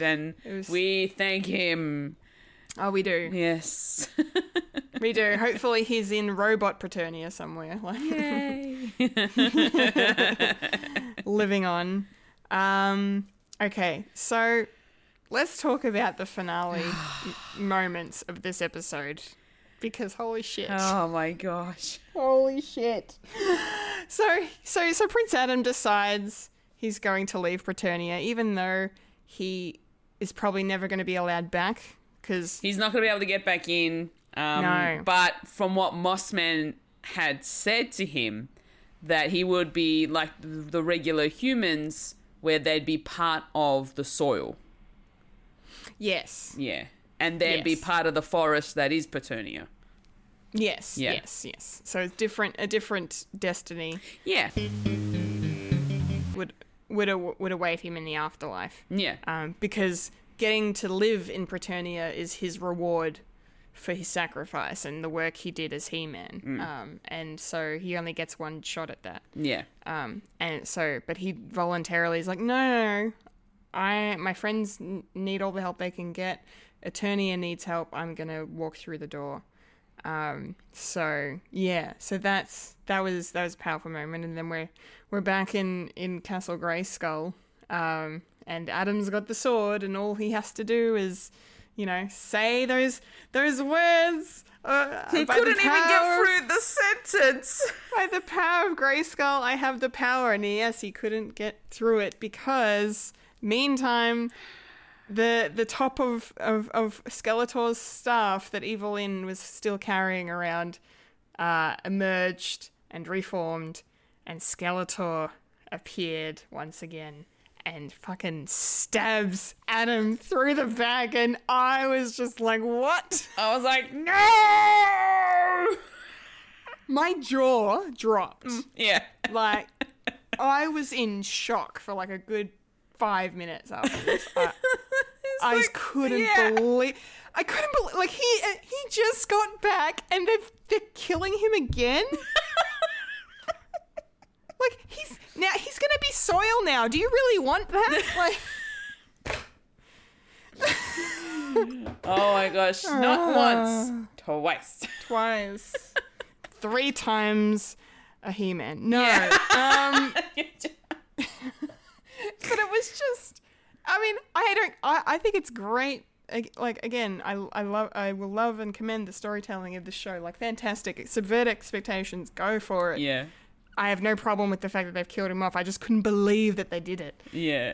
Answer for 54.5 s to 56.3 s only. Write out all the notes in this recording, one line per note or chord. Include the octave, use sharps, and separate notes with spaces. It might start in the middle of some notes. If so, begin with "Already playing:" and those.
G#2 G#3
G#2 G3
G2 F3
G2 D#3
C#3 F3
G3
F2
G3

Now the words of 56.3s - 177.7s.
would would would await him in the afterlife. yeah. Um, because getting to live in Preternia is his reward for his sacrifice and the work he did as He-Man. Mm. Um, and so he only gets one shot at that. Yeah. Um, and so, but he voluntarily is like, no, no, no, I, my friends need all the help they can get. Eternia needs help. I'm gonna walk through the door. Um, so yeah, so that's that was that was a powerful moment, and then we're we're back in in Castle Grayskull. Um, and Adam's got the sword, and all he has to do is, you know, say those those words. Uh, He couldn't even get through the sentence. by the power of Grayskull, I have the power. And yes, he couldn't get through it because, meantime, the the top of, of, of Skeletor's staff that Evil-Lyn was still carrying around uh, emerged and reformed, and Skeletor appeared once again and fucking stabs Adam through the back. And I was just like, what? I was like, no. My jaw dropped. Yeah. like I was in shock for like a good five minutes after this. I, I just couldn't yeah. believe. I couldn't believe. Like he uh, he just got back and they've they're killing him again. like he's now he's gonna be soil now. Do you really want that? Like Oh my gosh. Not once, twice. twice, three times a He-Man. No. Um, but it was just i mean i don't i, I think it's great like again I, I love i will love and commend the storytelling of the show like fantastic subvert expectations go for it yeah. i have no problem with the fact that they've killed him off i just couldn't believe that they did it Yeah.